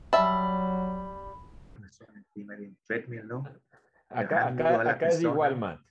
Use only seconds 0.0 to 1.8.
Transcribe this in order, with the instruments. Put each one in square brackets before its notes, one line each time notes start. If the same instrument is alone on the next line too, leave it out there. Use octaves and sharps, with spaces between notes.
[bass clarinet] F#3 [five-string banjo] G3 E5 A5 [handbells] B5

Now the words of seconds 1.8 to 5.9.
persona encima de un treadmill, ¿no? Acá, acá, acá es igual, Matt.